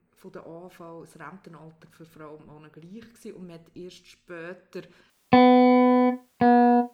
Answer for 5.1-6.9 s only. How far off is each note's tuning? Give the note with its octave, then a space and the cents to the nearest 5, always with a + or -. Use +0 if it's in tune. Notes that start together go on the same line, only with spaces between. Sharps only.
B3 +20
B3 -35